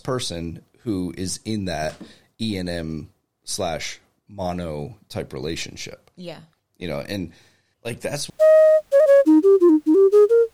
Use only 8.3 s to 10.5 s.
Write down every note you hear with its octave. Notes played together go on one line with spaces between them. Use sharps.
D#5
C#5
D#5
C#5
D#4
G4
F4
D#4
D#4
G4
G#4
A#4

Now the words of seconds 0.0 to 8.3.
person who is in that E and M slash mono type relationship. Yeah. you know and like that's